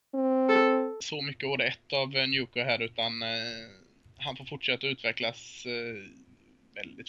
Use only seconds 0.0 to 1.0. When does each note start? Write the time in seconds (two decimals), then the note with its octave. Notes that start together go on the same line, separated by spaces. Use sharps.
0.15 C4
0.49 A4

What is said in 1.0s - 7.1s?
så mycket år ett av Njoko här utan eh, han får fortsätta utvecklas väldigt